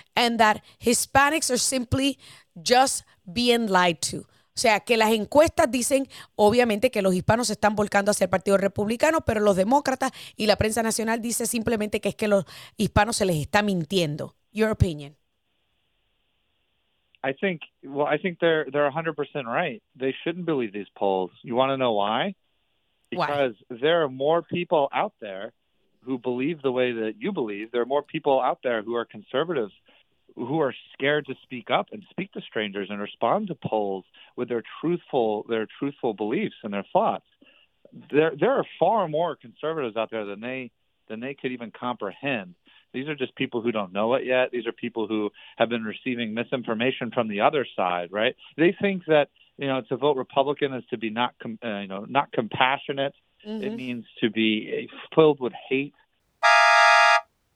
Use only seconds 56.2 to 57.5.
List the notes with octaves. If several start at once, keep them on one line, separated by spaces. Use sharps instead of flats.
E5 F5 G#5 A#5 D6 D#6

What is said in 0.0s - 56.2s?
and that Hispanics are simply just being lied to. O sea, que las encuestas dicen, obviamente, que los hispanos se están volcando hacia el Partido Republicano, pero los demócratas y la prensa nacional dice simplemente que es que los hispanos se les está mintiendo. Your opinion? I think, well, I think they're they're 100% right. They shouldn't believe these polls. You want to know why? Because why? there are more people out there who believe the way that you believe. There are more people out there who are conservatives who are scared to speak up and speak to strangers and respond to polls with their truthful their truthful beliefs and their thoughts. There there are far more conservatives out there than they than they could even comprehend. These are just people who don't know it yet. These are people who have been receiving misinformation from the other side, right? They think that you know to vote Republican is to be not com- uh, you know not compassionate. Mm-hmm. It means to be filled with hate.